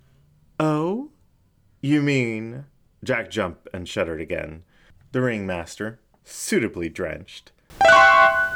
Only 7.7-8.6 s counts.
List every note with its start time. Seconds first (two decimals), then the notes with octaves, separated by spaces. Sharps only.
7.81 G5
7.85 E5
7.89 F#6
7.92 C#6
7.96 C6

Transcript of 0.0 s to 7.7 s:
Oh? You mean Jack jumped and shuddered again. The ringmaster, suitably drenched,